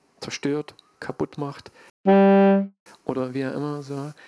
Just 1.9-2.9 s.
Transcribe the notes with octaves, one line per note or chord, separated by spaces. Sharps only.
G3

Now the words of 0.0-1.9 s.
zerstört, kaputt macht